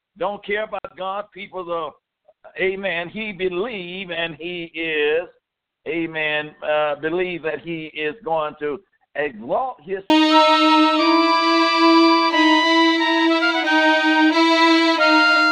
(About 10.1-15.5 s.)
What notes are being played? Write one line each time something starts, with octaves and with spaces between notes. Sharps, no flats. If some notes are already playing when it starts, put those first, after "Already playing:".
Already playing: D#4
E6
E4 D6
D#4 B5
E4
A#5
E5
F5
F#5
D#4 G5
E4 E5
E5
D#4 F5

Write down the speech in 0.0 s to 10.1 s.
don't care about God, people, the, amen, he believe and he is, amen, uh, believe that he is going to exalt his